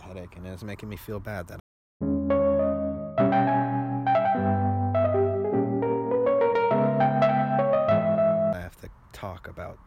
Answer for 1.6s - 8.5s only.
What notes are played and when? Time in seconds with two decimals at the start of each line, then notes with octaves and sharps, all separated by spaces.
2.01 E2 D#3 G#3 C#4
2.30 C#5
2.59 D#5
3.18 B2 G3 C#4 E5
3.32 G5
3.47 G#5
4.07 G5
4.15 E5
4.25 G5
4.35 G2 G3 B3
4.95 E5
5.04 D#5
5.14 G4
5.45 G#4
5.53 A#2 G3 A#3 C#4 G4
5.82 A#4
6.11 B4
6.26 C#5
6.41 A#4
6.55 A#4
6.71 C#3 G#3 B3 E5
7.00 G5
7.22 E5
7.29 G5
7.59 C#5
7.73 D#5
7.88 G#2 E3 G#3 E5
8.18 E5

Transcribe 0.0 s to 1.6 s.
headache and it's making me feel bad that